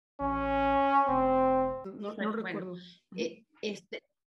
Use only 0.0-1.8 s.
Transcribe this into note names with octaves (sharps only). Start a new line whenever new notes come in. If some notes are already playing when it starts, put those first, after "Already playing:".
A1 C#4
F1 C4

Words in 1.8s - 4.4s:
No, no recuerdo. Eh, este,